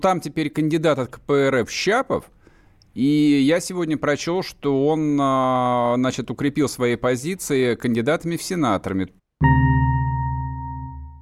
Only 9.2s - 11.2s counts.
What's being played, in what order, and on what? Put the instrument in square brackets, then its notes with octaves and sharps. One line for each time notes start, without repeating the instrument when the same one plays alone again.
[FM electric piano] D2 C3 A#5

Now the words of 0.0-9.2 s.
там теперь кандидат от КПРФ Щапов– и я сегодня прочел, что он, а, значит, укрепил свои позиции кандидатами в сенаторами,